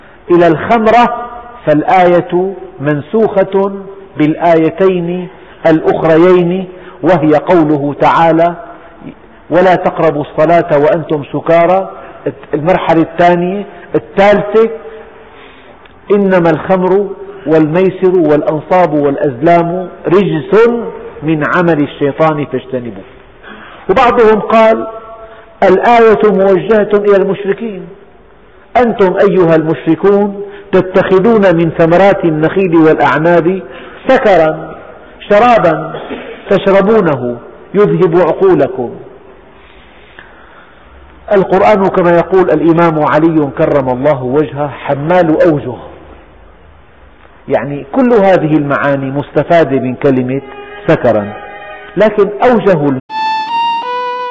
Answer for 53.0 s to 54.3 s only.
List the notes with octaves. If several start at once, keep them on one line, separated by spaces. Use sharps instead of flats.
A5
A#5
B4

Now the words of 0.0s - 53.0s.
إلى الخمرة فالآية منسوخة بالآيتين الأخريين وهي قوله تعالى ولا تقربوا الصلاة وأنتم سكارى. المرحلة الثانية الثالثة إنما الخمر والميسر والأنصاب والأزلام رجس من عمل الشيطان فاجتنبوه. وبعضهم قال الآية موجهة إلى المشركين. أنتم أيها المشركون تتخذون من ثمرات النخيل والأعناب سكرا شرابا تشربونه يذهب عقولكم. القرآن كما يقول الإمام علي كرم الله وجهه حمال أوجه. يعني كل هذه المعاني مستفادة من كلمة سكرا. لكن أوجه